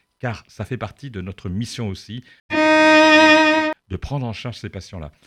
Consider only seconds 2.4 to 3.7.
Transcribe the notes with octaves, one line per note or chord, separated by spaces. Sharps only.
D#4